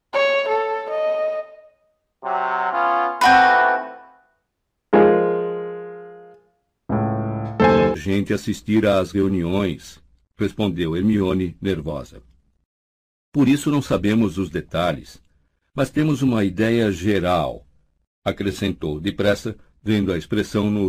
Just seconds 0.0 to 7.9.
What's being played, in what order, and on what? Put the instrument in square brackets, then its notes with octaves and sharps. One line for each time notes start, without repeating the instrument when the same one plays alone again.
[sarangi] C#5
A4
D#5
[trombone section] C3 F#3
B3 C#4 F4
[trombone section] D#2 E3 A3 [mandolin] C4 F#4 B4
[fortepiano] F3 G#3 F4 A#4
[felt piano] C#2 A2
[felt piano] F#1 D#2 [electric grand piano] A4 C5 G#5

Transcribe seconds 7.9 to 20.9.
gente assistir às reuniões, respondeu Hermione, nervosa. Por isso não sabemos os detalhes, mas temos uma ideia geral. acrescentou depressa, vendo a expressão no